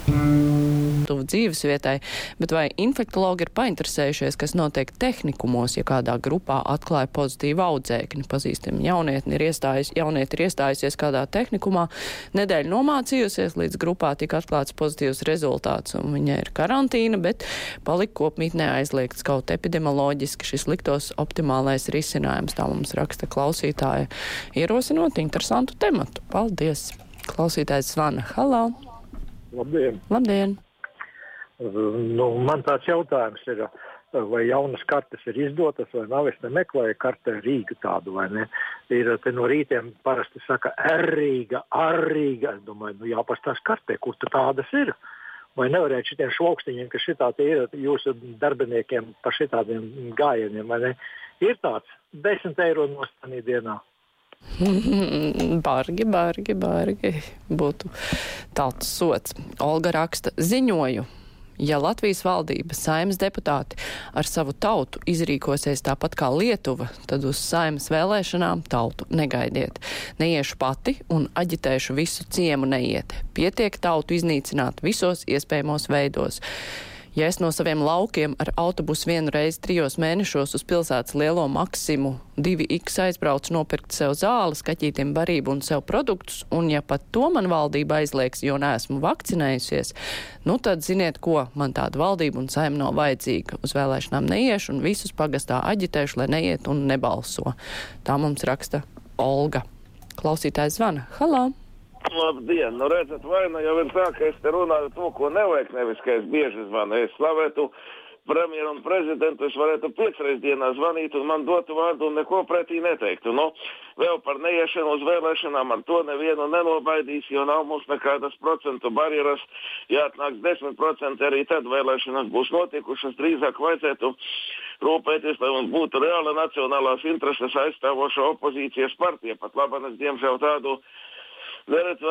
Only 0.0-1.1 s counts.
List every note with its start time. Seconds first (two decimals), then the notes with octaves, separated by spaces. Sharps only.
0.08 D3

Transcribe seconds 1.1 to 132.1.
tuvu dzīves vietai, bet vai infektologi ir painteresējušies, kas notiek tehnikumos, ja kādā grupā atklāja pozitīvu audzēkni, pazīstam jaunietni ir iestājus, jaunieti ir iestājusies kādā tehnikumā, nedēļu nomācījusies, līdz grupā tika atklāts pozitīvs rezultāts, un viņai ir karantīna, bet palika kopmītnē aizliegts kaut epidemioloģiski šis liktos optimālais risinājums. Tā mums raksta klausītāja, ierosinot interesantu tematu. Paldies! Klausītājs zvana. Halo! Labdien! Labdien! Nu, man tāds jautājums ir, vai jaunas kartes ir izdotas vai nav. Es meklēju kartē Rīgu tādu vai ne. Ir no rītiem parasti saka R-Rīga, R-Rīga. Es domāju, nu jāpastās kartē, kur tādas ir. Vai nevarētu šitiem šaukstiņiem, kas šitādi ir jūsu darbiniekiem par šitādiem gājieniem, vai ne? Ir tāds 10 eiro nostanī dienā. bargi, bargi, bargi būtu tāds sots. Olga raksta ziņoju Ja Latvijas valdība, saimas deputāti ar savu tautu izrīkosies tāpat kā Lietuva, tad uz saimas vēlēšanām tautu negaidiet. Neiešu pati un aģitēšu visu ciemu neiet. Pietiek tautu iznīcināt visos iespējamos veidos. Ja es no saviem laukiem ar autobusu vienu reizi trijos mēnešos uz pilsētas lielo maksimu 2x aizbraucu nopirkt sev zāles, kaķītiem barību un sev produktus, un ja pat to man valdība aizliegs, jo neesmu vakcinējusies, nu tad ziniet, ko man tāda valdība un saima nav vajadzīga. Uz vēlēšanām neiešu un visus pagastā aģitēšu, lai neiet un nebalso. Tā mums raksta Olga. Klausītājs zvana. Halo! Labdien! Nu, redzat, vai nu jau ir tā, ka es te runāju to, ko nevajag, nevis ka es bieži zvanu. Es slavētu premjeru un prezidentu, es varētu piecreiz dienā zvanīt un man dotu vārdu un neko pretī neteiktu. Nu, vēl par neiešanu uz vēlēšanām ar to nevienu nenobaidīs, jo nav mums nekādas procentu barjeras. Ja atnāks 10% arī tad vēlēšanas būs notikušas, drīzāk vajadzētu rūpēties, lai mums būtu reāla nacionālās intereses aizstāvoša opozīcijas partija. Pat labi, es diemžēl tādu neredzu